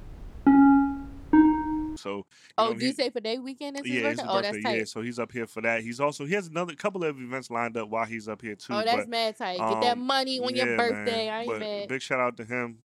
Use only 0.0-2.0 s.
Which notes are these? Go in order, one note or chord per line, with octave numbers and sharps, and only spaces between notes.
C#4
D#4